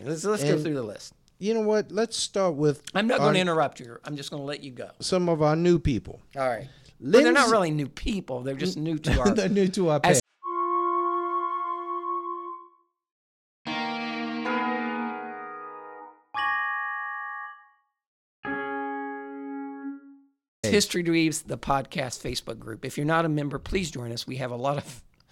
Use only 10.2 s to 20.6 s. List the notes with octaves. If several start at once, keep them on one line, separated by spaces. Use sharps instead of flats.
F4 C6 C#6
D#3 A#3
B3 G#4 A#4
G#5 C#6 D6 G#6 A#6 F#7
C#4 G#4